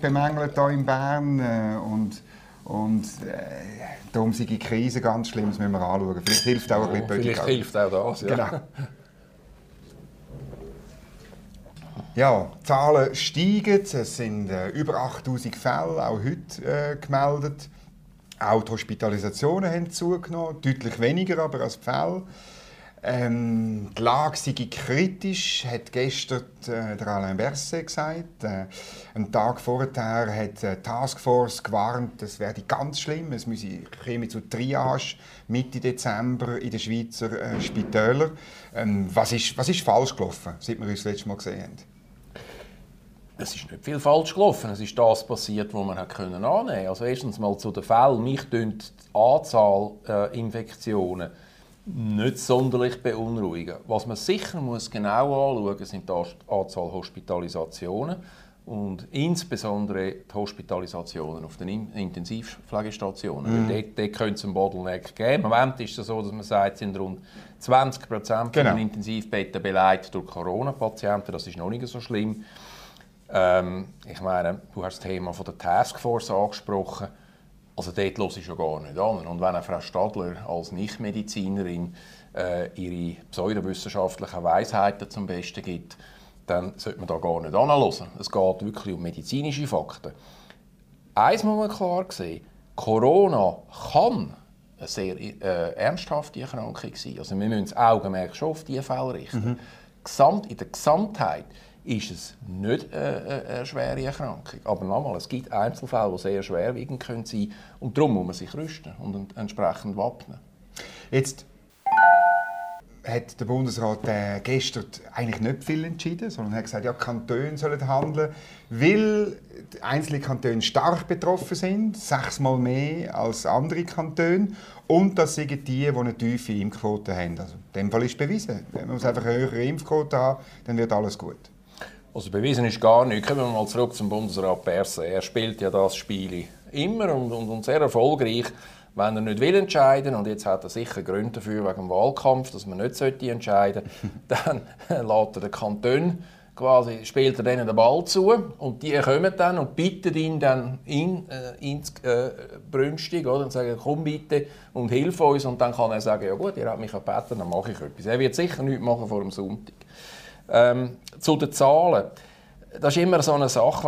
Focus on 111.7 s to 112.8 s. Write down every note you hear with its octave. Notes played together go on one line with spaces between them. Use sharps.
G5
A5
F#6
F5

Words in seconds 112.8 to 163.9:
hat der Bundesrat äh, gestern eigentlich nicht viel entschieden, sondern hat gesagt, ja, Kantone sollen handeln, weil einzelne Kantone stark betroffen sind, sechsmal mehr als andere Kantone, und das sind die, die eine tiefe Impfquote haben. Also, in dem Fall ist bewiesen. Wenn man einfach eine höhere Impfquote hat, dann wird alles gut. Also bewiesen ist gar nichts. Kommen wir mal zurück zum Bundesrat Perse. Er spielt ja das Spiel immer und, und, und, sehr erfolgreich. Wenn er nicht will entscheiden und jetzt hat er sicher Gründe dafür wegen dem Wahlkampf, dass man nicht sollte entscheiden, dann lässt er den Kanton quasi spielt er denen den Ball zu und die kommen dann und bitten ihn dann in, äh, ins äh, Brünstig oder, und sagen, komm bitte und hilf uns und dann kann er sagen, ja gut, ihr habt mich gebeten, dann mache ich etwas. Er wird sicher nichts machen vor dem Sonntag. Ähm, zu den Zahlen. Das ist immer so eine Sache,